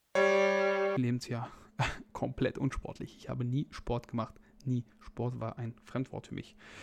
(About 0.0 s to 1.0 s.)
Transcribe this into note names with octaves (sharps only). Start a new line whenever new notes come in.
G3 C#5